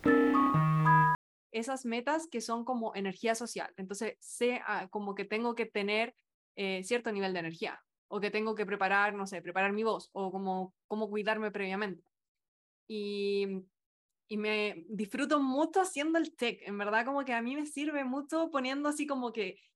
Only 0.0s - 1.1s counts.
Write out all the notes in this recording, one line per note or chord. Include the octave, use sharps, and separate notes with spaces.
C4 D4 A#4 E6 A6
C#6 D#6
D#3
B5 D#6 G#6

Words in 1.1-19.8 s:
esas metas que son como energía social. Entonces, sé ah, como que tengo que tener eh, cierto nivel de energía o que tengo que preparar, no sé, preparar mi voz o como, como cuidarme previamente. Y y me disfruto mucho haciendo el tech. En verdad, como que a mí me sirve mucho poniendo así como que